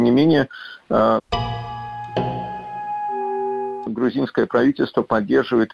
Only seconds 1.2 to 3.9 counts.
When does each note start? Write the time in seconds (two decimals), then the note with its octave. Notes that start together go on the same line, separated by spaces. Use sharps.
1.33 A#2 A#3 G#5 B5
2.17 B1
3.10 B3 G4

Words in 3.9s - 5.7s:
грузинское правительство поддерживает